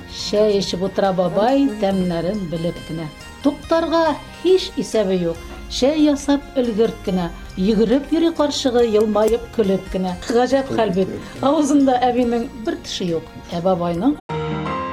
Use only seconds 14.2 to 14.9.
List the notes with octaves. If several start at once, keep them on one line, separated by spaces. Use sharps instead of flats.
D#2 A#4 A#5
D#3 G3
F2 C5 C6